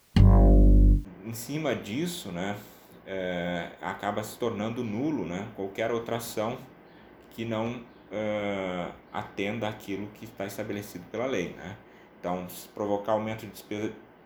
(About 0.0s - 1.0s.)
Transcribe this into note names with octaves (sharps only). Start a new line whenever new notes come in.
G1 F#3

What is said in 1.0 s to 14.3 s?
em cima disso, né, é, acaba se tornando nulo né, qualquer outra ação que não é, atenda aquilo que está estabelecido pela lei. Né? Então, se provocar aumento de despesa.